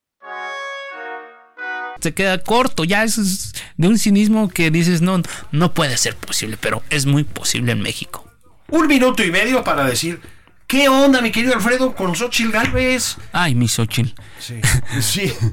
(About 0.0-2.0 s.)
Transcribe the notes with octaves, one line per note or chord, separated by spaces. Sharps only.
G#3 C#4 F#4 C#5
A#3 D#4 F#4
B3 D#4 F#4 B4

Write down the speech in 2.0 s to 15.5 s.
te queda corto, ya eso es de un cinismo que dices, no, no puede ser posible, pero es muy posible en México. Un minuto y medio para decir, ¿qué onda, mi querido Alfredo, con Xochitl Galvez? Ay, mi Xochitl. Sí. Sí.